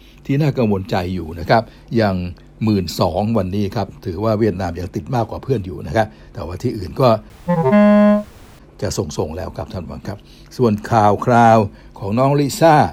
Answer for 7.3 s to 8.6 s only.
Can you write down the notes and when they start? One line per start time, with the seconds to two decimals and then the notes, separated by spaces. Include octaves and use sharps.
7.48 F3
7.56 E3
7.63 C3
7.71 G#3